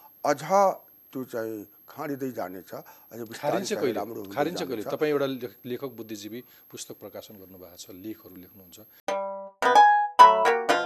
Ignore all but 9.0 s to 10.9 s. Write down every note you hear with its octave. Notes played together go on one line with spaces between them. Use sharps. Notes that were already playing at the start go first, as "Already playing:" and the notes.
G3
C3 B3
G#5
F#3 A3 E5 B5
A#3 F#4 G4
B2 F3 F4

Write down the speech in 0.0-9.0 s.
अझ त्यो चाहिँ खाँडिँदै जानेछ। तपाईँ एउटा लेख- लेखक बुद्धिजीवी पुस्तक प्रकाशन गर्नुभएको छ लेखहरू लेख्नुहुन्छ